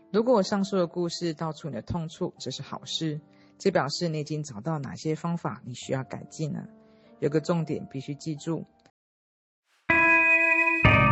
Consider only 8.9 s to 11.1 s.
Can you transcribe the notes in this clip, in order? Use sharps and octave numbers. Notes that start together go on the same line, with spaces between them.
E4 D#7
G#2 C3 D#4 D5